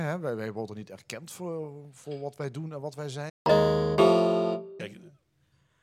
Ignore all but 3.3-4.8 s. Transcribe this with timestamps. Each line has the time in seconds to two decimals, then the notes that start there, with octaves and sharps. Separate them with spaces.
3.46 D#2 G#3 D#5 A#5
3.98 A2 F3 G4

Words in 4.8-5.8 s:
Kijk,